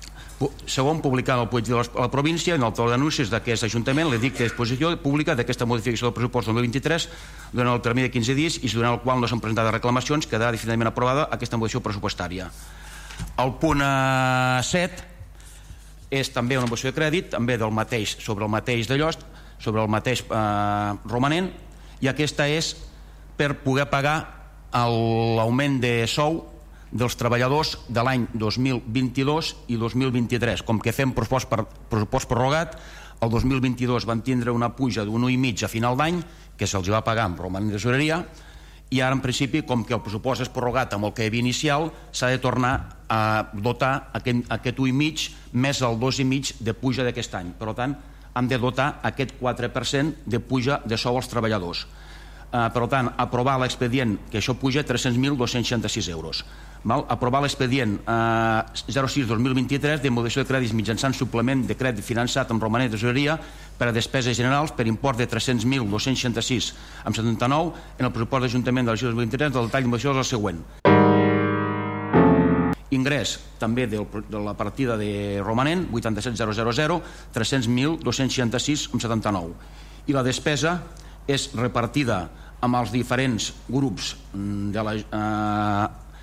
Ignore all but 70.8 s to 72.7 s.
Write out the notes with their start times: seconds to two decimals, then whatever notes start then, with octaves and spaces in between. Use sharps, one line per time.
70.85 G#2 D#3 G3
72.13 E2 C3 F3 A3 C#4